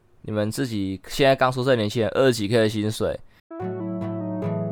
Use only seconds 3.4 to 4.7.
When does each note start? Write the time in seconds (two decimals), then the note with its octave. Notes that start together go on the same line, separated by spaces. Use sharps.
3.50 E4
3.59 A2 F#3 A3 F#4
3.80 E4
4.01 A2 F#3 A3 E4
4.21 D#4
4.42 A2 E3 A3 G#4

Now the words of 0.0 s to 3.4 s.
你们自己现在刚出生年轻人二十几 K 的薪水。